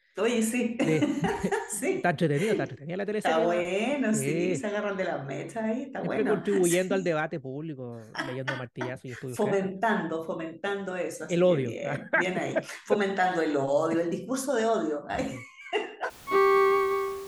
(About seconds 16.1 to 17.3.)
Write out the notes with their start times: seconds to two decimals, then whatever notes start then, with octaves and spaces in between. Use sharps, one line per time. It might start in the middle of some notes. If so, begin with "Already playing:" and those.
16.28 G4 C#6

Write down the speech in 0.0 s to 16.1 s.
Oye, sí, de- sí, está entretenido, está entretenida la teleserie. está ¿no? bueno, sí, Sí. se agarran de las mechas ahí, está Siempre bueno. contribuyendo al debate público, leyendo martillazo y estudios. Fomentando, fomentando eso. así El odio. Bien, bien ahí. Fomentando el odio, el discurso de odio. ay.